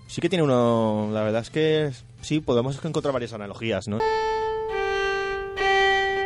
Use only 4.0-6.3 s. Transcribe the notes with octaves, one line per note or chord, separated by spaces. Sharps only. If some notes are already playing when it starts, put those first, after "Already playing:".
Already playing: A4
G4
G4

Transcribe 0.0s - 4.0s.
Sí que tiene uno... La verdad es que sí, podemos encontrar varias analogías, ¿no?